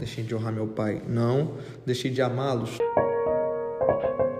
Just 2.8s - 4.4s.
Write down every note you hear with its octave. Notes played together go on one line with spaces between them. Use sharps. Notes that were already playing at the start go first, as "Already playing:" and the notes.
Already playing: A#4
C#5
D#5
C5
C#5
C5
C5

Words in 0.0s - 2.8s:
Deixei de honrar meu pai? Não. Deixei de amá-los?